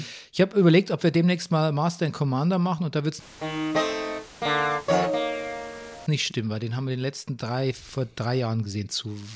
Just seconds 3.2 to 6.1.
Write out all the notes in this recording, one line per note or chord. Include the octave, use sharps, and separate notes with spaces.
D#3
A3 C4 D#5
D3 A#3
F2 D#3 C#5
A#3